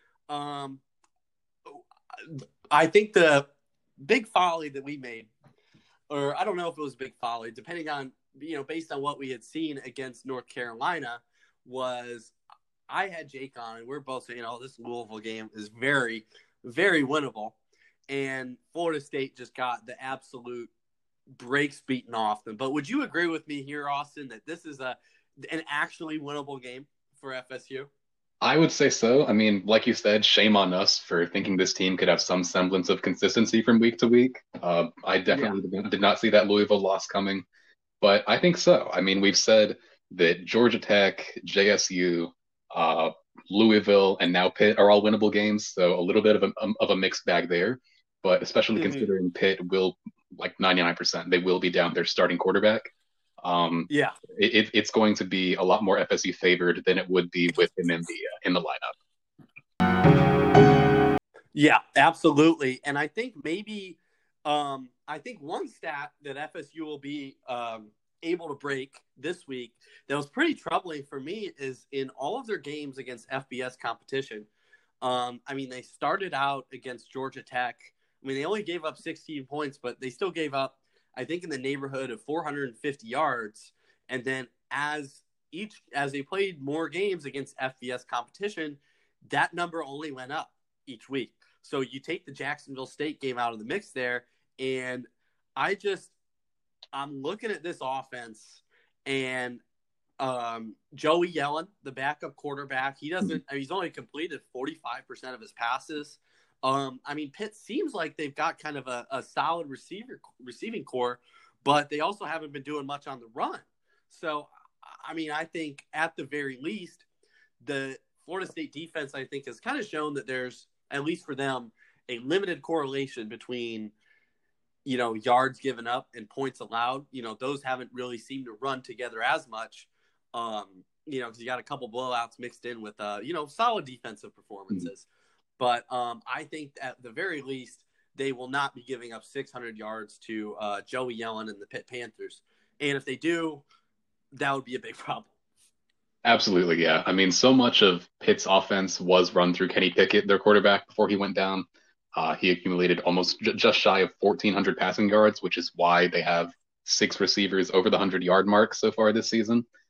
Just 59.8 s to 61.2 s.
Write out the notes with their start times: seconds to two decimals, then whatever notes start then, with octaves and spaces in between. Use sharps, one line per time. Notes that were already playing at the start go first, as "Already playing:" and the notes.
Already playing: F#2 F3 A#3 F#5
60.04 D#2 C#3 F#3
60.54 D#2 C#3 G#3 C4 F#5